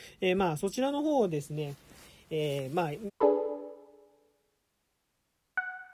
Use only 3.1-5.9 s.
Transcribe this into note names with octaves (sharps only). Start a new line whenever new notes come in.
D4 G#4 A4 B4
F#5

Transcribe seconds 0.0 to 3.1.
えまあ、そちらの方をですね、えまあ、